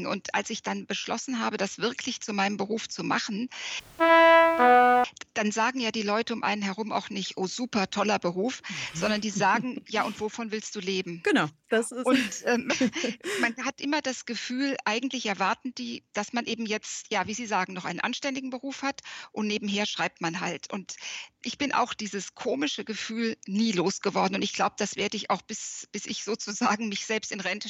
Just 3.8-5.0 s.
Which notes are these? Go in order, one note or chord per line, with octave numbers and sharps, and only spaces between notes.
E4
B3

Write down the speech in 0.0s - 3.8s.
Und als ich dann beschlossen habe, das wirklich zu meinem Beruf zu machen,